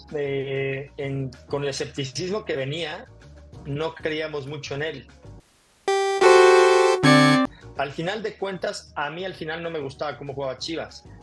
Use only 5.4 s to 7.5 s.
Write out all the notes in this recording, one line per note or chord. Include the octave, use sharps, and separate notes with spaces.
G4
F#4 G4 A4 C5
D3 C4 D5 G#6 C#7